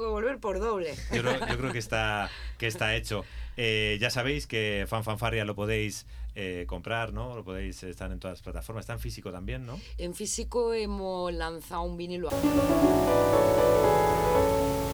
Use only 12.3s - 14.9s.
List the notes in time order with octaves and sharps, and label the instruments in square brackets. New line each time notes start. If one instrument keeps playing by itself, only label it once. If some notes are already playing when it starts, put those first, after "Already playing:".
[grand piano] A1 C#4
D4
A1 C#4
C#4 E4
G#2 D4 F#4
G#2 B4 D5
E3 A4 C#5
A1 B4 D5
A4
E3 G#4 B4
A1
A4
B4
F#2 A4 C#5
C#3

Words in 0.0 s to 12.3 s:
que volver por doble. Yo creo, yo creo que está que está hecho. Eh, ya sabéis que Fanfanfarria lo podéis eh, comprar, ¿no? Lo podéis estar en todas las plataformas. Está en físico también, ¿no? En físico hemos lanzado un vinilo